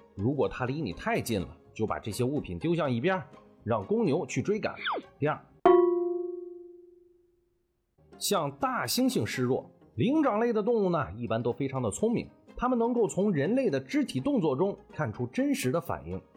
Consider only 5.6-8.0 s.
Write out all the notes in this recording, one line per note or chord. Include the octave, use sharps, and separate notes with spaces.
F4 F#4 F5 C#6